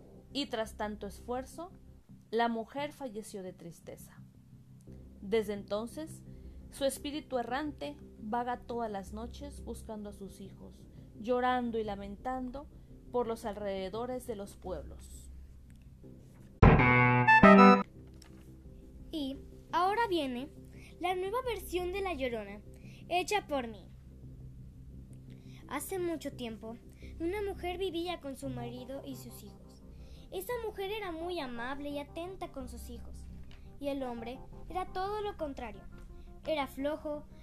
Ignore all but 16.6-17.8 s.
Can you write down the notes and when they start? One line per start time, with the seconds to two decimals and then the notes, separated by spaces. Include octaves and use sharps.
16.62 E1 D2 A2
16.78 B2
17.27 A5
17.43 G3 D#5 E5
17.58 B3 E6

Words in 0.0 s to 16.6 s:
Y tras tanto esfuerzo, la mujer falleció de tristeza. Desde entonces, su espíritu errante vaga todas las noches buscando a sus hijos, llorando y lamentando por los alrededores de los pueblos.